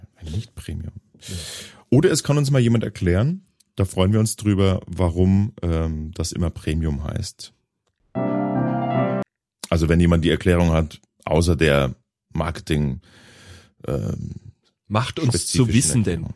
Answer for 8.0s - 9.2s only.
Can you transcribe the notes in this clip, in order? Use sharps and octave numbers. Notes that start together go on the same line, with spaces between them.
C3 G3 A#3 D4 E5
F5
C3 E3 A#3 G5
F5
F5
E5
C3 G3 C4 D5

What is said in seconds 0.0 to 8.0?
nicht Premium. Oder es kann uns mal jemand erklären, da freuen wir uns drüber, warum ähm, das immer Premium heißt.